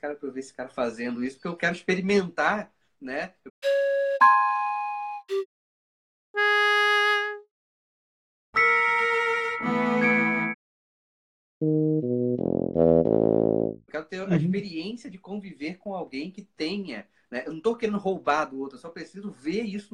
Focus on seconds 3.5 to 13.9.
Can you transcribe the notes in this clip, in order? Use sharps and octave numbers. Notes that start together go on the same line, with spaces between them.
C#5
G#5 A#5 C6 G#6
G4
G#4
A#4 E6 B6 C#7
E3 A3 B3
G#6 C#7 D7
D#3
B2
F1
E2
A1